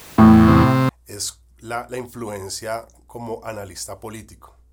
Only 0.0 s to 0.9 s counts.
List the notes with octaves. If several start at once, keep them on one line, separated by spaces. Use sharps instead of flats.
E2 A2
C3